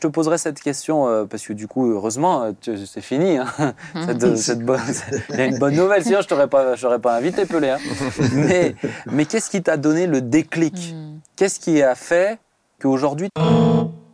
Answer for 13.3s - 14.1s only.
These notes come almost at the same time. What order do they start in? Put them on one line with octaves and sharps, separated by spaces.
D#3 E3 A3 A#2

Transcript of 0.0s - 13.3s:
te poserai cette question, euh, parce que du coup, heureusement, tu- c'est fini. hein. Cette- cette bonne- Il y a une bonne nouvelle, sinon je t'aurais pas, je t'aurais pas invité, Pelé. hein. Mais, mais qu'est-ce qui t'a donné le déclic? Qu'est-ce qui a fait qu'aujourd'hui,